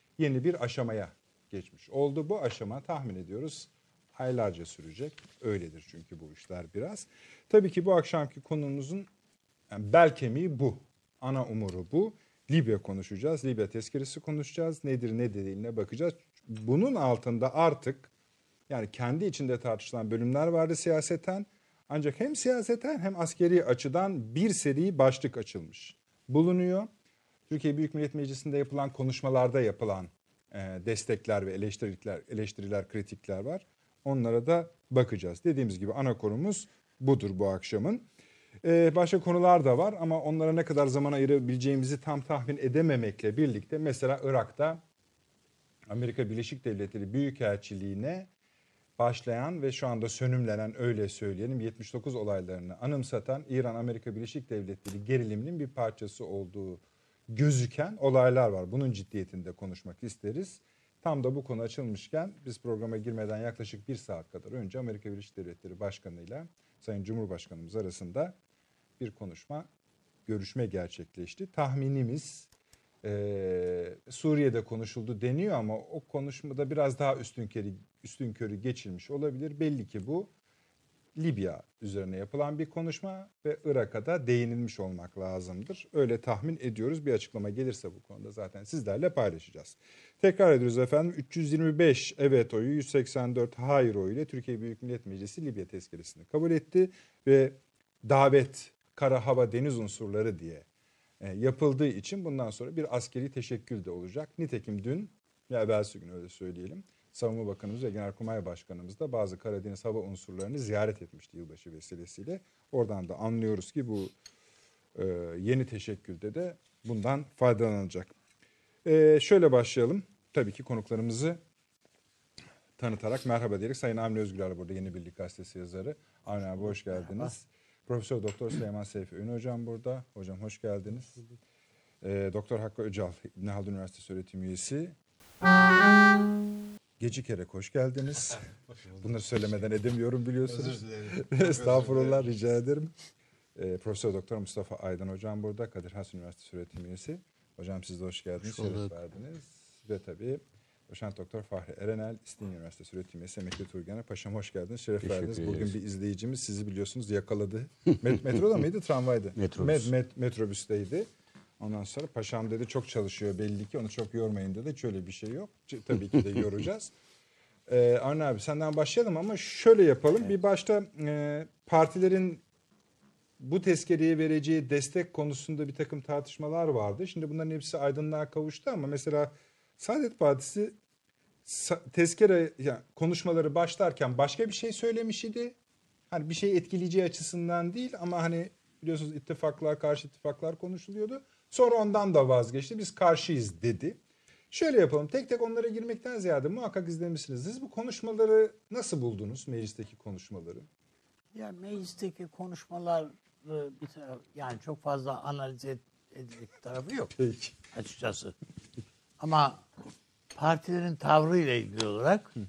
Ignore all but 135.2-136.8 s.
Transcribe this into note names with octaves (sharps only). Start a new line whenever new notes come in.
F#3 G4
F#4
G#3 G4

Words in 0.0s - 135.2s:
yeni bir aşamaya geçmiş oldu. Bu aşama tahmin ediyoruz aylarca sürecek. Öyledir çünkü bu işler biraz. Tabii ki bu akşamki konumuzun yani bel kemiği bu. Ana umuru bu. Libya konuşacağız. Libya tezkeresi konuşacağız. Nedir ne dediğine bakacağız. Bunun altında artık yani kendi içinde tartışılan bölümler vardı siyaseten. Ancak hem siyaseten hem askeri açıdan bir seri başlık açılmış bulunuyor. Türkiye Büyük Millet Meclisi'nde yapılan konuşmalarda yapılan e, destekler ve eleştiriler, eleştiriler, kritikler var. Onlara da bakacağız. Dediğimiz gibi ana konumuz budur bu akşamın. Ee, başka konular da var ama onlara ne kadar zaman ayırabileceğimizi tam tahmin edememekle birlikte mesela Irak'ta Amerika Birleşik Devletleri Büyükelçiliğine başlayan ve şu anda sönümlenen öyle söyleyelim 79 olaylarını anımsatan İran-Amerika Birleşik Devletleri geriliminin bir parçası olduğu gözüken olaylar var. Bunun ciddiyetinde konuşmak isteriz. Tam da bu konu açılmışken biz programa girmeden yaklaşık bir saat kadar önce Amerika Birleşik Devletleri Başkanı ile Sayın Cumhurbaşkanımız arasında bir konuşma, görüşme gerçekleşti. Tahminimiz e, Suriye'de konuşuldu deniyor ama o konuşmada biraz daha üstün körü, üstün körü geçilmiş olabilir. Belli ki bu Libya üzerine yapılan bir konuşma ve Irak'a da değinilmiş olmak lazımdır. Öyle tahmin ediyoruz. Bir açıklama gelirse bu konuda zaten sizlerle paylaşacağız. Tekrar ediyoruz efendim. 325 evet oyu, 184 hayır oyu ile Türkiye Büyük Millet Meclisi Libya tezkeresini kabul etti ve davet kara, hava, deniz unsurları diye e, yapıldığı için bundan sonra bir askeri teşekkül de olacak. Nitekim dün ve evvelsi gün öyle söyleyelim. Savunma Bakanımız ve Genelkurmay Başkanımız da bazı Karadeniz hava unsurlarını ziyaret etmişti yılbaşı vesilesiyle. Oradan da anlıyoruz ki bu e, yeni teşekkülde de bundan faydalanılacak. E, şöyle başlayalım. Tabii ki konuklarımızı tanıtarak merhaba diyerek Sayın Avni Özgürler burada Yeni Birlik Gazetesi yazarı. Avni abi hoş geldiniz. Merhaba. Profesör Doktor Süleyman Seyfi Ünlü Hocam burada. Hocam hoş geldiniz. E, Doktor Hakkı Öcal, İbn Haldun Üniversitesi öğretim üyesi.